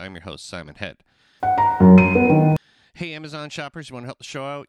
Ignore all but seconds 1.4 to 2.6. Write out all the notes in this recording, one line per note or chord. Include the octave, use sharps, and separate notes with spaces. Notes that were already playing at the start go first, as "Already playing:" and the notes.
F#5
A#5
F#2
D#7
B3
D#3